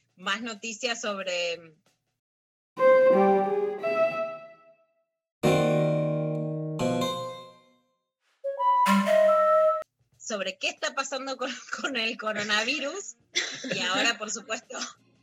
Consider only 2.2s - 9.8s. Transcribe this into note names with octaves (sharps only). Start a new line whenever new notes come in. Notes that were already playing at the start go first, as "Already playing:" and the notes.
C5
G3 G4
G#4
E5
D#3 A#3 C4 F4 F#4 D5
B2 F3
C5
C#5
B5
G3 C6
D#5 E5
E6